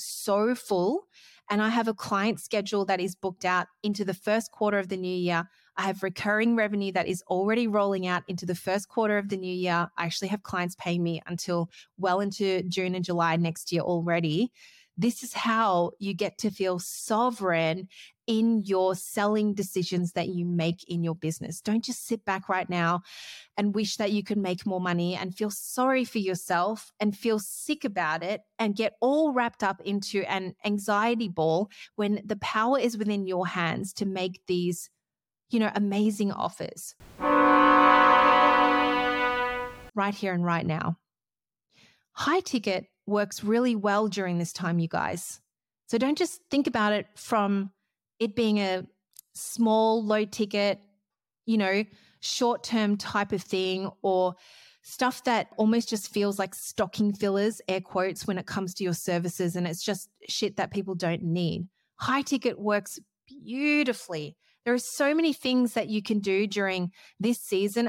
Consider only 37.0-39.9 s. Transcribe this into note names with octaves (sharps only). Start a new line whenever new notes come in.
F#3 B3 D4 C5